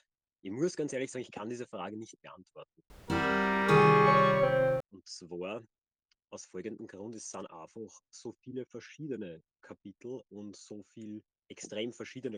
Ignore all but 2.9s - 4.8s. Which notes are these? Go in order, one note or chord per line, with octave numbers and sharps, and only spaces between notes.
G3 C4 E4 F#4 A#4
C3 D#3 F4 G#4 C#6
C#5
C4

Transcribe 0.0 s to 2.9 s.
Ich muss ganz ehrlich sagen, ich kann diese Frage nicht beantworten.